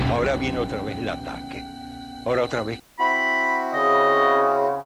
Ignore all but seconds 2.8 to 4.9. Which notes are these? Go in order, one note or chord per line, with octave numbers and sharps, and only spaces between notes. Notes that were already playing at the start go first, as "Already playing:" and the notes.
C4 E4 F#4 B5
C#3 D#5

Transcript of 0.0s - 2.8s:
Ahora viene otra vez el ataque. Ahora otra vez